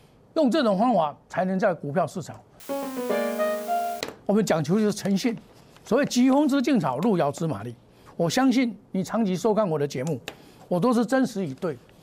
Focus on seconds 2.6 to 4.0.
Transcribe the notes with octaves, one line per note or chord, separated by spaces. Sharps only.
C#4
C4
B3
G#3 A#3 D5
D#5
F5